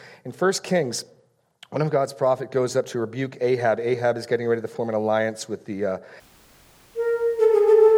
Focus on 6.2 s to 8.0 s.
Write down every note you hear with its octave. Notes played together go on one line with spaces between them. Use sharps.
A#4
A4
G#4
A4
A4